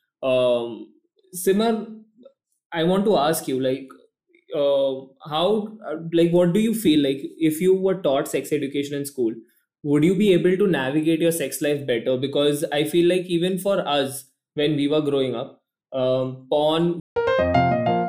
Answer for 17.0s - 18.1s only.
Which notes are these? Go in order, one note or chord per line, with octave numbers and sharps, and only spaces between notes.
A#4
C5
F2 D#5
C3 F3 F5
A#2 D#5
F3 A#3 F5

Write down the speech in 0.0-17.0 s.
Um, Simar, I want to ask you, like, uh, how, like, what do you feel like if you were taught sex education in school? Would you be able to navigate your sex life better? Because I feel like even for us, when we were growing up, um, porn